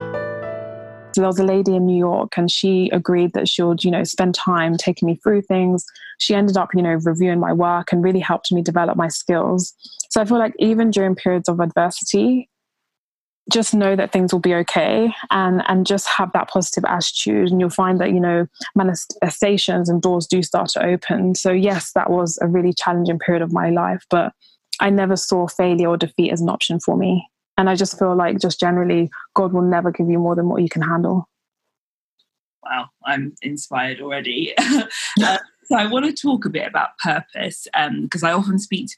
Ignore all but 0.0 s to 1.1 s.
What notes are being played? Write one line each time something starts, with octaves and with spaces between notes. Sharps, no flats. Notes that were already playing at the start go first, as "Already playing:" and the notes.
Already playing: A2 E3 B4
D5
E5